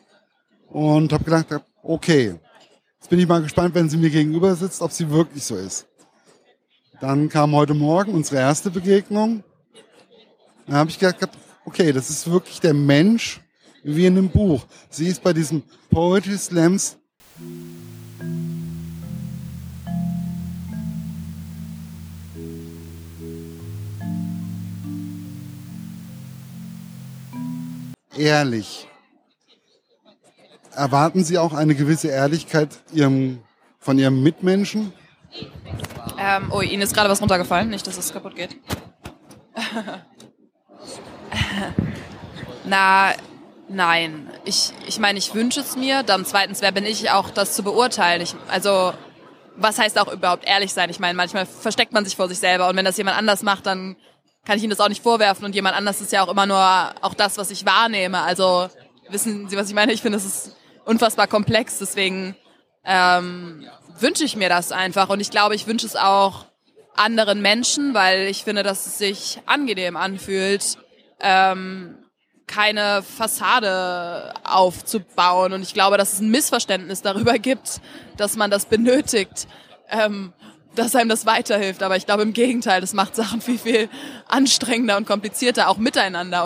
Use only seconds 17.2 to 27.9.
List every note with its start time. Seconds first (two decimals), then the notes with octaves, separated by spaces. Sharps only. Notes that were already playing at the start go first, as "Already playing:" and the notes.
17.36 E3 B3 F4
17.78 A2
18.19 E3 B3 F4
18.61 E2
19.03 C3 F3 G#3
19.44 E2
19.86 C3 F3 G#3
20.27 F2
20.68 E3 A3
21.10 F2
21.52 E3 A3
21.93 F2
22.34 E3 B3 E4 G#4
22.76 F2
23.18 E3 B3 E4 G#4
23.60 G#2
24.01 F3 A3 D4
24.42 G#2
24.83 F3 A3 D4
25.25 C3
25.67 F3 A3
26.08 C3
26.50 F3 A3
26.92 C3
27.33 E3 B3
27.75 C3